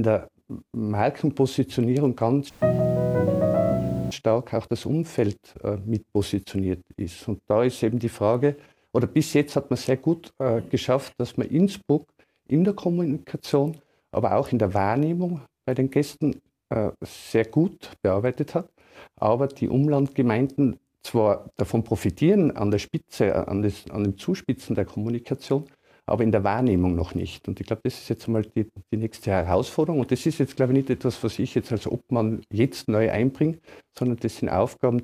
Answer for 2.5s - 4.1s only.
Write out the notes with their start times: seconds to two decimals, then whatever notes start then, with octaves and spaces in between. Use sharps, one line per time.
2.61 E2 B2 F#3 D#5
2.79 D#5
2.96 B4
3.14 A1 G#2 F#3 B4
3.27 C#5
3.41 D#5
3.54 E5
3.67 C#2 B2 F#3